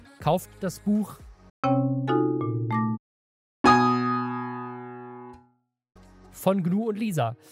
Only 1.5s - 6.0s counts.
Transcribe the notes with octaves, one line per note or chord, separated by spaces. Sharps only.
C3 C4 C#4 C#5 G5
D#4 F4 F#4 A4 G#5
A#2
A3 D6 A#6
B2 G#5 D#6